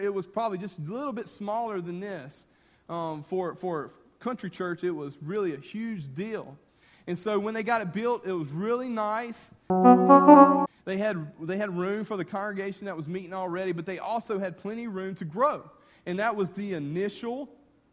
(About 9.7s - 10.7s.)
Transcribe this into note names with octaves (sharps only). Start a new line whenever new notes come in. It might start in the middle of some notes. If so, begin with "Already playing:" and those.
Already playing: F#3
B3
C#4
D4
C#4